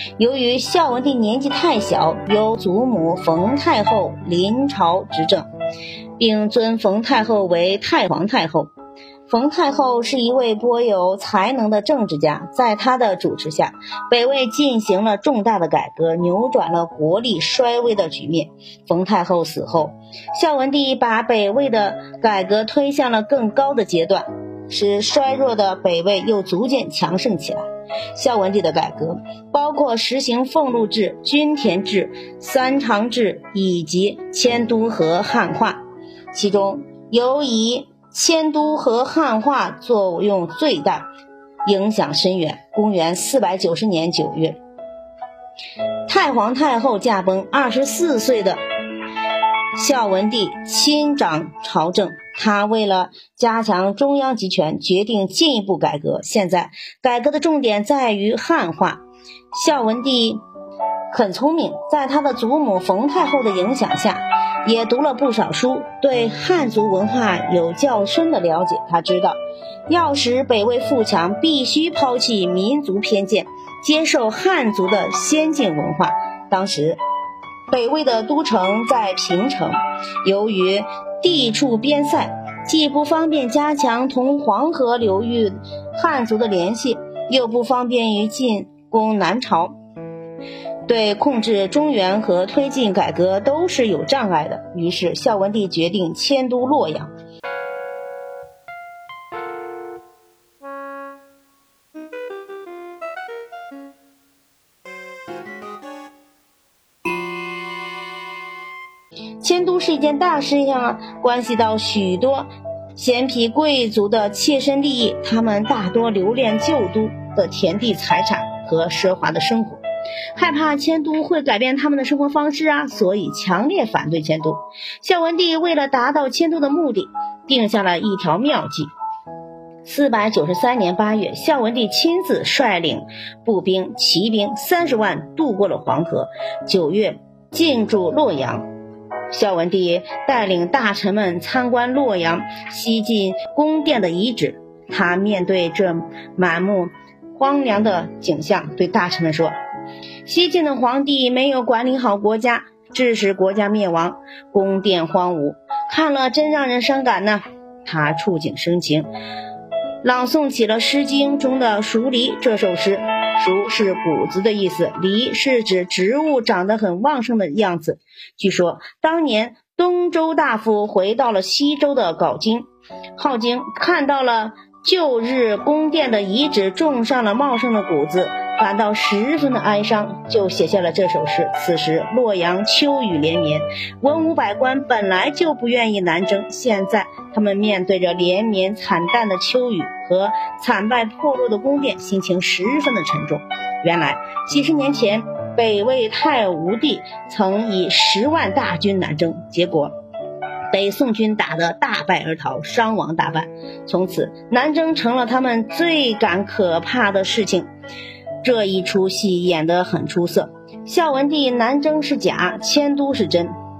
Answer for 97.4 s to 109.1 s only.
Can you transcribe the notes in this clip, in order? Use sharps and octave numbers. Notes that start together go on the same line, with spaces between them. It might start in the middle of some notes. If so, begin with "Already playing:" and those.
B4 C#5 F5 F#5 G#5 F6
F5
C6
F4 A4 A#4 F#5
C#4
D#4
B4
G4
G4
F4
E5
F#5
A#4
F5
C#4
F#3 C5 C7
D#3 G#3 F4 F#4 G#5
G#3 C#4 B6
G#3 G5 D#6
D4 C#5 G#5
F3 F#4 D5 B5 C6 D#7 E7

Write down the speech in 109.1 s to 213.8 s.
迁都是一件大事情啊，关系到许多鲜皮贵族的切身利益，他们大多留恋旧都的田地、财产和奢华的生活。害怕迁都会改变他们的生活方式啊，所以强烈反对迁都。孝文帝为了达到迁都的目的，定下了一条妙计。四百九十三年八月，孝文帝亲自率领步兵、骑兵三十万渡过了黄河。九月，进驻洛阳。孝文帝带领大臣们参观洛阳西晋宫殿的遗址。他面对这满目荒凉的景象，对大臣们说。西晋的皇帝没有管理好国家，致使国家灭亡，宫殿荒芜，看了真让人伤感呢。他触景生情，朗诵起了《诗经》中的《黍离》这首诗。黍是谷子的意思，梨是指植物长得很旺盛的样子。据说当年东周大夫回到了西周的镐京，镐京看到了旧日宫殿的遗址，种上了茂盛的谷子。感到十分的哀伤，就写下了这首诗。此时洛阳秋雨连绵，文武百官本来就不愿意南征，现在他们面对着连绵惨淡的秋雨和惨败破落的宫殿，心情十分的沉重。原来几十年前，北魏太武帝曾以十万大军南征，结果北宋军打得大败而逃，伤亡大半。从此，南征成了他们最感可怕的事情。这一出戏演得很出色。孝文帝南征是假，迁都是真。